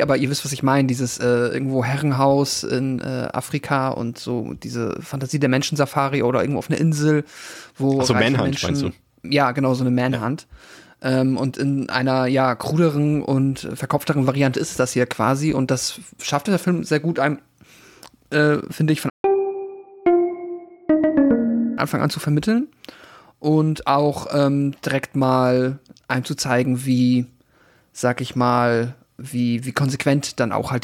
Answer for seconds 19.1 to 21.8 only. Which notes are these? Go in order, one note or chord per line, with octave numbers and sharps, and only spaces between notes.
G4
F4
D#4
D#4
C#4
A#3